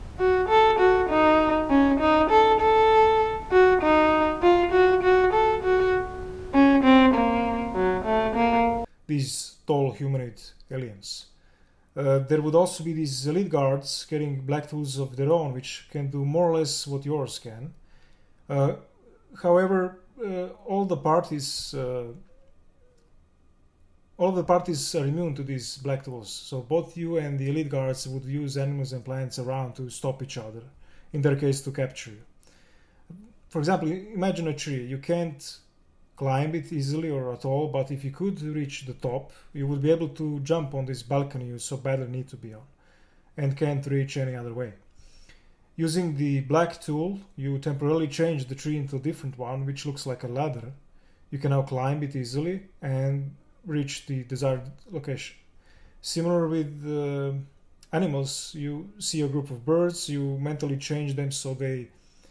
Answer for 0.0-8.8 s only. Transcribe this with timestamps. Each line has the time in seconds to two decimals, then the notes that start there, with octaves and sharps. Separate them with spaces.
0.19 F#4
0.49 A4
0.79 F#4
1.10 D#4
1.70 C#4
2.00 D#4
2.31 A4
2.61 A4
3.52 F#4
3.82 D#4
4.42 F4
4.72 F#4
5.03 F#4
5.33 A4
5.63 F#4
6.54 C#4
6.84 C4
7.14 A#3
7.75 F#3
8.05 A3
8.36 A#3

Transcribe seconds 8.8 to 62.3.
these tall humanoid aliens. Uh, there would also be these elite guards carrying black tools of their own, which can do more or less what yours can. Uh, however, uh, all the parties uh, all the parties are immune to these black tools, so both you and the elite guards would use animals and plants around to stop each other, in their case to capture you. For example, imagine a tree. You can't climb it easily or at all, but if you could reach the top, you would be able to jump on this balcony you so badly need to be on, and can't reach any other way. Using the black tool, you temporarily change the tree into a different one, which looks like a ladder. You can now climb it easily and reach the desired location. Similar with uh, animals, you see a group of birds, you mentally change them so they